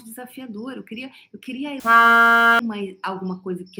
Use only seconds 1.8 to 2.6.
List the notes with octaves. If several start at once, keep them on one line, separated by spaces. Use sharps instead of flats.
A#3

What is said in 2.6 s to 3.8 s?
uma, alguma coisa que